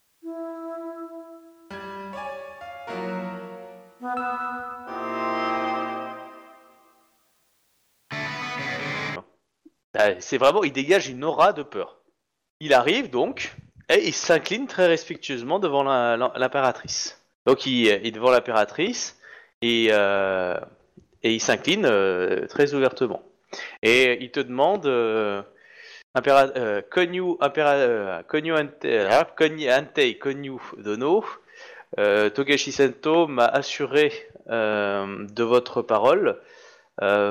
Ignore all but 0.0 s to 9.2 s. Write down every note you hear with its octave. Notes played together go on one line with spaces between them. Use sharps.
E4
G3 G#6
C#5 D5 G#5
F5
F3 F#3 A#3 E4 F#4 A#4
B3
B3 E6
A#2 C4 E4 G4 C5 D#5
D3 A3
B3
B3
C#3 B3
D3 C4
D3 G#3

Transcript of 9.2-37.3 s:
hein. Ah, C'est vraiment, il dégage une aura de peur. Il arrive donc et il s'incline très respectueusement devant la- la- l'impératrice. Donc il est devant l'impératrice et euh, et il s'incline euh, très ouvertement. Et il te demande. Euh, Impéra- Konyu, impéra- euh, Konyu Ante, Konyu Dono, euh, Togashi Sento m'a assuré de votre parole.